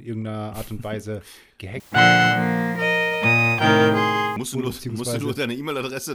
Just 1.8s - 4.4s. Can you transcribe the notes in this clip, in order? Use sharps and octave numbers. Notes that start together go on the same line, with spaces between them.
A#2 D3 F3 F#5 C6 E6
F3 A#3
A#4 D#5
A#2 D#6
A2 C3 D#3 A#4 G5
G#4 C6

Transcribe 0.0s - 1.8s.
irgendeiner Art und Weise gehackt